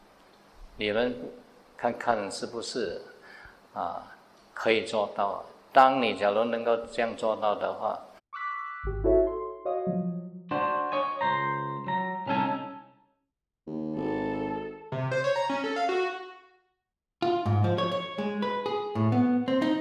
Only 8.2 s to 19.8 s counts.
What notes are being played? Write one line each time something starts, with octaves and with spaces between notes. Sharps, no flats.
C#6 D6 E6 F#6 B6
G#1 G4
E4 F#4 A4 C#5 E5
C6
F#4 C#5 D#5 F5 D#6
F3 F#3
D4 F#4 C5
C#5 D#5 G#5
C#2 C5 A#5
F#3 A#5
C2 C#4 D#4 A4 G#5
D#2
G#1 A4
C3
C5
C#5
A#5
C#4
A4
F5
F#4
F4
G#2
F3
C#5
C#5
G#3
B4
G#4
A2
B3
C4
D#4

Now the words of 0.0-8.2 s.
你们看看是不是啊？可以做到。当你假如能够这样做到的话，